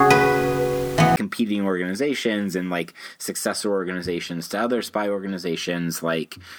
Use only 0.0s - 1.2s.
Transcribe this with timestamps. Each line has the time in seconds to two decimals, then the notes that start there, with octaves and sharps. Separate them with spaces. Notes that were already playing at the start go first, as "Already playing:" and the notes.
Already playing: C#3 F#4 G#4
0.10 B4
0.98 E3 B3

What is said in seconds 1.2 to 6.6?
competing organizations and like successor organizations to other spy organizations like